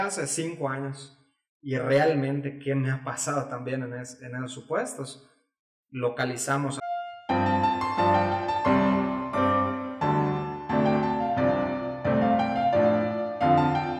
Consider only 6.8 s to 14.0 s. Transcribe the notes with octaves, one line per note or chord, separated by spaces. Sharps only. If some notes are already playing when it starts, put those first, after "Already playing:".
Already playing: F5
G2 F3 C4 G5
A5
A5
C6
G2 F3 D4 A5
G5
G5
A5
C2 C3 G3 C6
G2 G3 C4 D6
D2 D3 G3 A5
D2 C3 A3 D4 A5
G5
A5
F5
C2 C3 F3 D4 D5
C2 C3 A3 C4 D5
F5
G5
F5
A2 F3 D4 D5
F2 D3 F3 F5
A5
G5